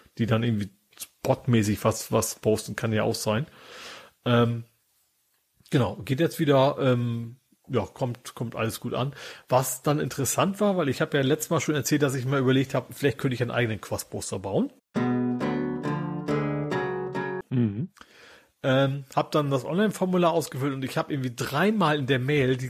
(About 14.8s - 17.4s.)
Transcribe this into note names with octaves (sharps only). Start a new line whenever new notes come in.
B2 G#3 B3
D2 D3 F#3 B3
D2 D3 F3
D2 D3 G#3
C#2 C#3 F#3
C#3 F#3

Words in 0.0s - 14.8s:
die dann irgendwie spotmäßig was was posten, kann ja auch sein. Ähm, genau, geht jetzt wieder. Ähm, ja, kommt, kommt alles gut an. Was dann interessant war, weil ich habe ja letztes Mal schon erzählt, dass ich mir überlegt habe, vielleicht könnte ich einen eigenen Quest-Poster bauen.